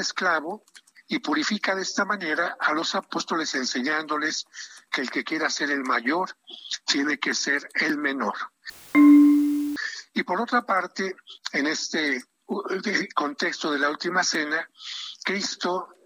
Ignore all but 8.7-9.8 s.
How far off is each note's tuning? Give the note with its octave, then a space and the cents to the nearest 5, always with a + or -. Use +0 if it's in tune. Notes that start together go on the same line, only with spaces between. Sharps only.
D4 -10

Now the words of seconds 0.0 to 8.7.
esclavo y purifica de esta manera a los apóstoles enseñándoles que el que quiera ser el mayor tiene que ser el menor.